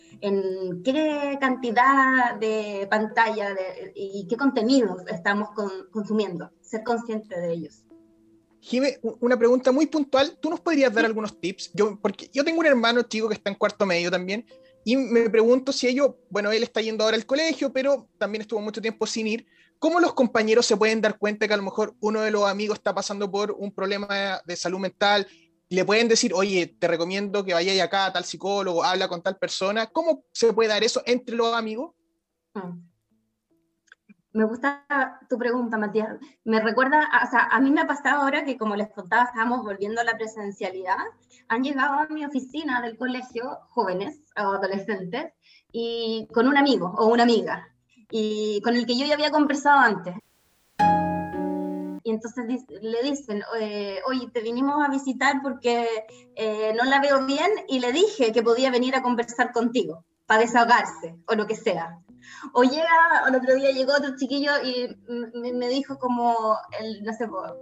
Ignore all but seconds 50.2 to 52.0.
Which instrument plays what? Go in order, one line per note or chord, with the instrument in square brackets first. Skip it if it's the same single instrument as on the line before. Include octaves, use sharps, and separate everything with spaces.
[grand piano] F2 C#3 D#4 [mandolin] G#5
[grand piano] F#3 D4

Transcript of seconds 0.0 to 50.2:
en qué cantidad de pantalla y qué contenidos estamos consumiendo, ser consciente de ellos. Jime, una pregunta muy puntual. ¿Tú nos podrías dar algunos tips? Yo, porque yo tengo un hermano chico que está en cuarto medio también, y me pregunto si ellos, bueno, él está yendo ahora al colegio, pero también estuvo mucho tiempo sin ir. ¿Cómo los compañeros se pueden dar cuenta que a lo mejor uno de los amigos está pasando por un problema de salud mental? Le pueden decir, oye, te recomiendo que vayáis acá a tal psicólogo, habla con tal persona. ¿Cómo se puede dar eso entre los amigos? Mm. Me gusta tu pregunta, Matías. Me recuerda, o sea, a mí me ha pasado ahora que, como les contaba, estábamos volviendo a la presencialidad. Han llegado a mi oficina del colegio jóvenes o adolescentes y con un amigo o una amiga y con el que yo ya había conversado antes.